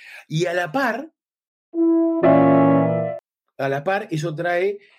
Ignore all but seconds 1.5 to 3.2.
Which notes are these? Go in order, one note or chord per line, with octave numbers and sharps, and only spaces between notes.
E4
A#2 E3 C#4 F4 D5 E5